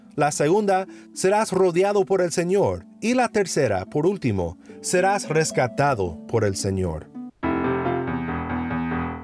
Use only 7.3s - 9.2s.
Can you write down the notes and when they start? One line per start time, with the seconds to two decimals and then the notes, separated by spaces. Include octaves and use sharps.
7.43 F1 E4
7.64 C3
7.85 C3 F4
8.07 E2
8.28 E1
8.49 E2
8.70 E2
8.91 E1